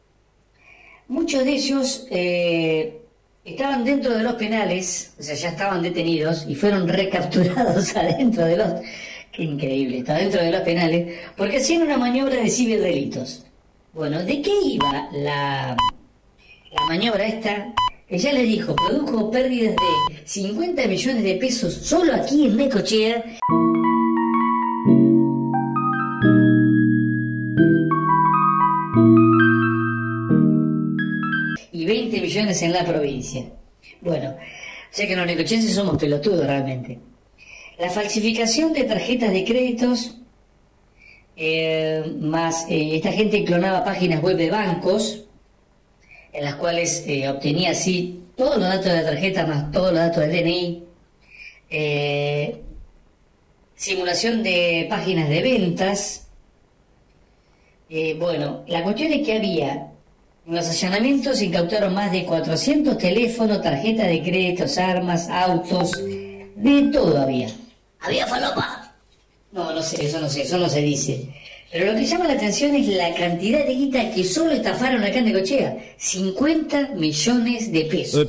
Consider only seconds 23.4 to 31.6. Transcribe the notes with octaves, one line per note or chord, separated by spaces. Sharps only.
B5
E3 A#3 E4 C#6
C#6
B5
A#5
C#6
B5
A#5
C#3 G3 A#3 C#4 E4
G5
D#6
G6
E6
B2 G3 A#3 D#4 G#6
D#3 G3 B3 E4 G6
C#6
B5
C#6
D#6
C#6
B5
A#2 A#3 E4 C#6
D#6
E6
G6
E6
D#3 G3 A#3 D#4
G#6
E6
G6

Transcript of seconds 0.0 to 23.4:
Muchos de ellos eh, estaban dentro de los penales, o sea, ya estaban detenidos y fueron recapturados adentro de los... Qué increíble, está dentro de los penales, porque hacían una maniobra de ciberdelitos. Bueno, ¿de qué iba la, la maniobra esta? Que ya les dijo, produjo pérdidas de 50 millones de pesos solo aquí en Necochea